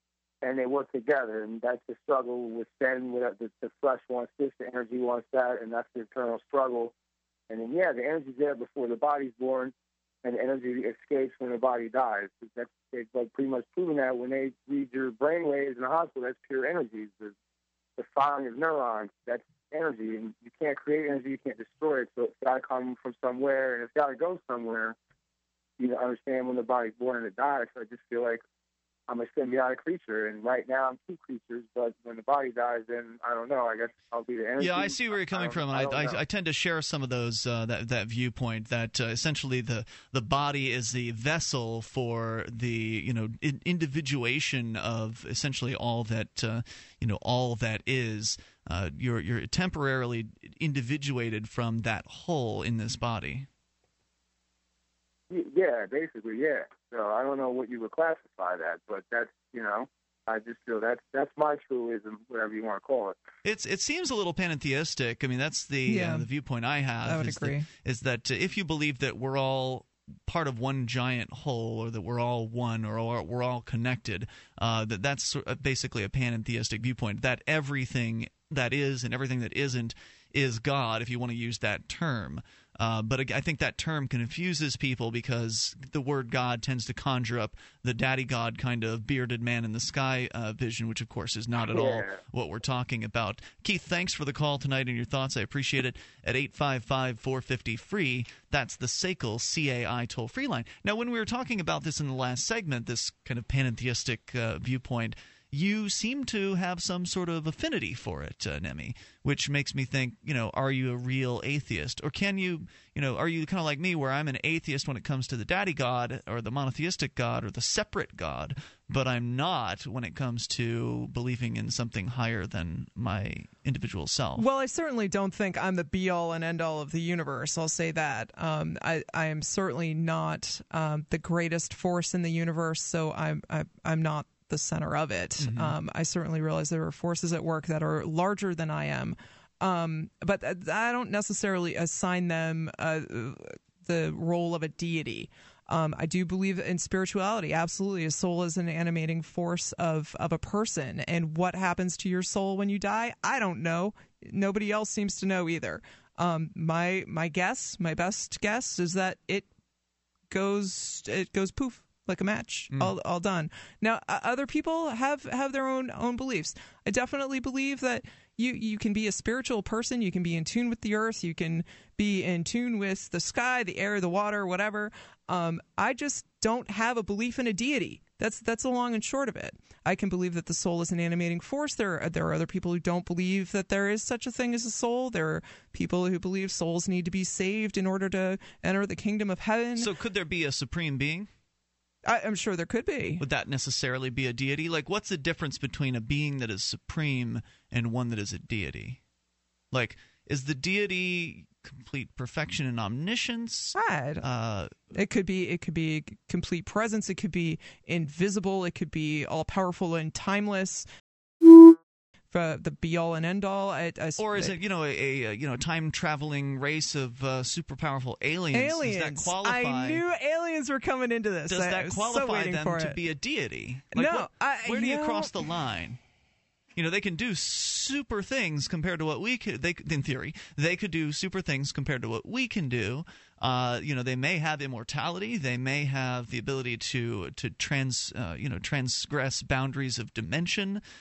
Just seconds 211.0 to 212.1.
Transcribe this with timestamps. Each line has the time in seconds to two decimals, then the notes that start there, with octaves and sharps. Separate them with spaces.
211.43 E4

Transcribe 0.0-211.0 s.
and they work together. And that's the struggle with sin. With the, the flesh wants this, the energy wants that, and that's the eternal struggle. And then, yeah, the energy's there before the body's born, and the energy escapes when the body dies. That's they've like pretty much proven that when they read your brain waves in the hospital, that's pure energy. The, the firing of neurons, that's energy, and you can't create energy, you can't destroy it. So it's got to come from somewhere, and it's got to go somewhere. You know, understand when the body's born and it dies. So I just feel like I'm a symbiotic creature, and right now I'm two creatures. But when the body dies, then I don't know. I guess I'll be the energy. Yeah, I see where you're coming I from. I, I. I, I tend to share some of those uh, that that viewpoint that uh, essentially the the body is the vessel for the you know in, individuation of essentially all that uh, you know all that is. Uh, you're you're temporarily individuated from that whole in this body. Y- Yeah, basically, yeah. So I don't know what you would classify that, but that's you know, I just feel that's that's my truism, whatever you want to call it. It's it seems a little pantheistic. I mean, that's the Yeah. uh, the viewpoint I have. I would is agree. That, is that uh, if you believe that we're all part of one giant whole, or that we're all one, or we're all connected, uh, that that's basically a pantheistic viewpoint. That everything that is and everything that isn't is God, if you want to use that term. Uh, but I think that term confuses people because the word God tends to conjure up the daddy God kind of bearded man in the sky uh, vision, which of course is not at all what we're talking about. Keith, thanks for the call tonight and your thoughts. I appreciate it. At 855 450 free, that's the SACL CAI toll free line. Now, when we were talking about this in the last segment, this kind of pantheistic uh, viewpoint, you seem to have some sort of affinity for it, uh, Nemi, which makes me think, you know, are you a real atheist? Or can you, you know, are you kind of like me where I'm an atheist when it comes to the daddy God or the monotheistic God or the separate God, but I'm not when it comes to believing in something higher than my individual self? Well, I certainly don't think I'm the be all and end all of the universe. I'll say that. Um, I, I am certainly not um, the greatest force in the universe, so I'm I, I'm not the center of it. Mhm. Um, I certainly realize there are forces at work that are larger than I am, um, but I don't necessarily assign them uh, the role of a deity. Um, I do believe in spirituality. Absolutely, a soul is an animating force of of a person, and what happens to your soul when you die, I don't know. Nobody else seems to know either. Um, my my guess, my best guess, is that it goes it goes poof like a match Mm. all, all done now uh, other people have have their own own beliefs i definitely believe that you you can be a spiritual person you can be in tune with the earth you can be in tune with the sky the air the water whatever um, i just don't have a belief in a deity that's that's the long and short of it. I can believe that the soul is an animating force. There are, there are other people who don't believe that there is such a thing as a soul. There are people who believe souls need to be saved in order to enter the kingdom of heaven. So, could there be a supreme being? I, I'm sure there could be. Would that necessarily be a deity? Like, what's the difference between a being that is supreme and one that is a deity? Like, is the deity complete perfection and omniscience? Uh, it could be it could be complete presence. It could be invisible. It could be all powerful and timeless.